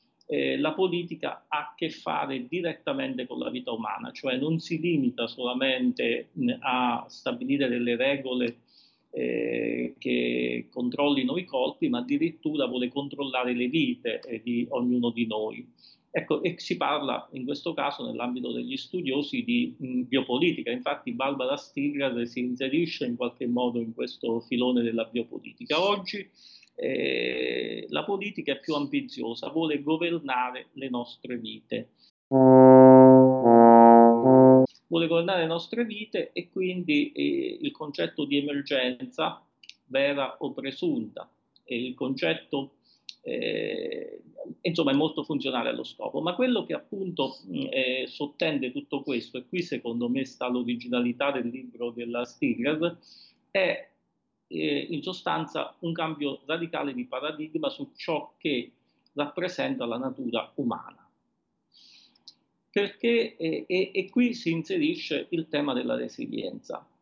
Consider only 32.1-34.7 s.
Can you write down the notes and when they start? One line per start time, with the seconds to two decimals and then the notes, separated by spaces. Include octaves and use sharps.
32.34 C3
33.43 A#2
34.24 C3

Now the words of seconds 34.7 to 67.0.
vuole governare le nostre vite e quindi eh, il concetto di emergenza vera o presunta, il concetto eh, insomma è molto funzionale allo scopo, ma quello che appunto mh, eh, sottende tutto questo, e qui secondo me sta l'originalità del libro della Stigler, è eh, in sostanza un cambio radicale di paradigma su ciò che rappresenta la natura umana. Perché, eh, e, e qui si inserisce il tema della resilienza,